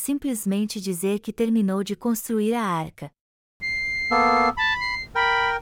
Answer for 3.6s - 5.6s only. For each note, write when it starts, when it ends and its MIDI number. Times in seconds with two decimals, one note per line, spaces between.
3.61 4.48 96
4.11 4.49 58
4.11 4.49 59
4.11 4.49 69
4.57 4.74 81
4.57 4.95 83
4.80 5.02 96
5.15 5.57 70
5.15 5.57 79
5.15 5.49 83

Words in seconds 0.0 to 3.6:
simplesmente dizer que terminou de construir a arca.